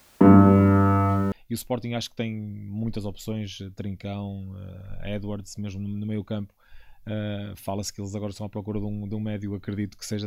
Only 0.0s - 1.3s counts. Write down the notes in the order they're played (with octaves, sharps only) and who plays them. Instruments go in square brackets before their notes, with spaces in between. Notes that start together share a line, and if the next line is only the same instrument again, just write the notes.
[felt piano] G2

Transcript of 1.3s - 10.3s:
E o Sporting acho que tem muitas opções: Trincão, Edwards, mesmo no, no meio campo. Fala-se que eles agora estão à procura de um, de um médio, acredito que seja